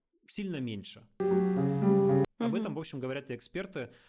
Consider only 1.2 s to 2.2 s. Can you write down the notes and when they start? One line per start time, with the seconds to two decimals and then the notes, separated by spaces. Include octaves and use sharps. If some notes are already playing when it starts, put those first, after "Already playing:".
Already playing: F#3 G4
1.31 F#3
1.56 C#3
1.82 G3
2.08 C#3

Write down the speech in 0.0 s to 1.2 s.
сильно меньше.